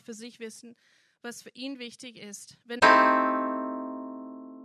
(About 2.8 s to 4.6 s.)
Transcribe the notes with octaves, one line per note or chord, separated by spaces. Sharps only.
A3 C4 D#4 E4 G4